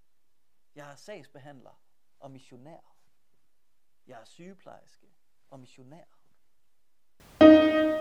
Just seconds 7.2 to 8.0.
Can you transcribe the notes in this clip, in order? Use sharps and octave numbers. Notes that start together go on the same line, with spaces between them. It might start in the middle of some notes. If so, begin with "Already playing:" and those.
D#4